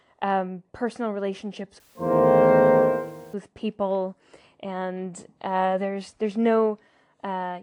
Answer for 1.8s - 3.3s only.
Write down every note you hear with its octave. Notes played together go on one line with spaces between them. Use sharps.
E2 A2 D#3 A#3 C5